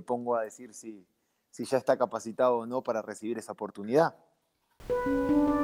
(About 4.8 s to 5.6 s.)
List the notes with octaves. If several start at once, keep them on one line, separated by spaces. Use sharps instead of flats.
B4
C#4
D4
D5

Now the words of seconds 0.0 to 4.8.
pongo a decir si, si ya está capacitado o no para recibir esa oportunidad.